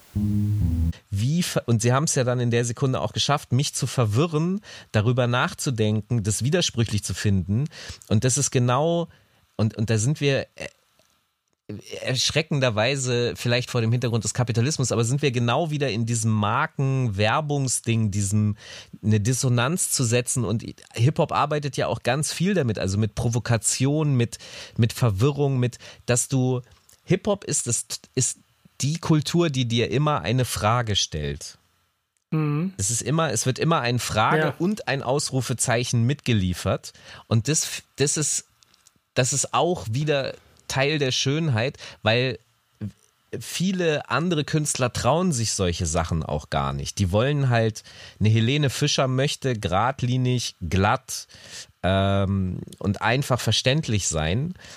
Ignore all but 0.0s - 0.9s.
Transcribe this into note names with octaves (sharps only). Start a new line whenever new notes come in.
G#2
E2